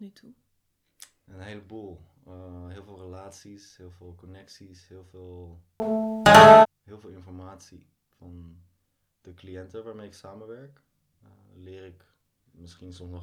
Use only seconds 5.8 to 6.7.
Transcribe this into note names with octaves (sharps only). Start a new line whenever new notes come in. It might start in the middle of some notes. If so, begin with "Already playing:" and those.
Already playing: A3
G#3
A3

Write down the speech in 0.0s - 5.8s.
nu toe? Een heleboel. Eh, heel veel relaties, heel veel connecties, heel veel,